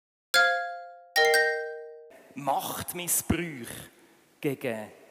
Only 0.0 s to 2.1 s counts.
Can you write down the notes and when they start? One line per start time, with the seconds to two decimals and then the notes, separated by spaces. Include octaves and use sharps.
0.34 C5 F5 F6 G#6
1.16 A#4 D#5 G5 A#6
1.25 C7
1.34 G6 A#6